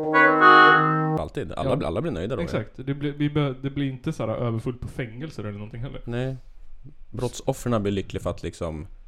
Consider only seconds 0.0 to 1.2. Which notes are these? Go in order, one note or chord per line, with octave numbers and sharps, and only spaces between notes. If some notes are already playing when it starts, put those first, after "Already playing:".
Already playing: D#3
B4 C#5
C4
F#4 G#4
D#3